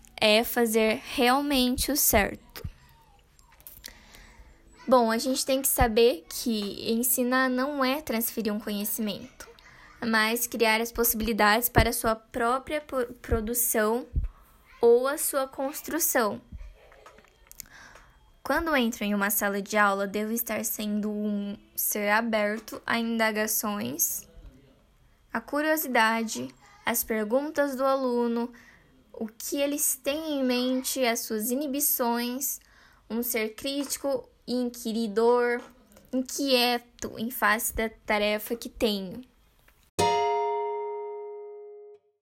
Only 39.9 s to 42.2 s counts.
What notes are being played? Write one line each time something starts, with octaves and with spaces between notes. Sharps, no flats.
G#4 D5 F5 A#5